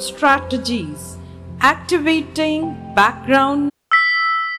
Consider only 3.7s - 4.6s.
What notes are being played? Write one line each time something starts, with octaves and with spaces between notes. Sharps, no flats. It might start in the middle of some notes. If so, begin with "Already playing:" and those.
E6 B6